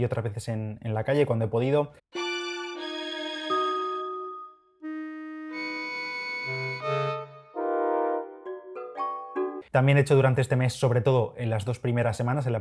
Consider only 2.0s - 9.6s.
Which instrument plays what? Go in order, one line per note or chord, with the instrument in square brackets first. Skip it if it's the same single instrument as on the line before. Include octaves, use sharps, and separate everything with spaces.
[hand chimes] F4 [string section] A5 D6 F#6
[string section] D#4 G#6
[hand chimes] F#4 [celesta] D#6
[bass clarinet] D#4
[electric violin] B4 C#7
[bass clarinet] C3
[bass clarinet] C#3 [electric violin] A4 D#5
[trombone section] D#4 F4 G4 A#4 B4
[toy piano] F#4 D5
A4 B4 F#5 D#6
D5 E5 G5 A5 C#6
C#4 D4 F#4 A4 D5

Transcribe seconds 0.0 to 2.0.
otras veces en, la calle cuando he podido.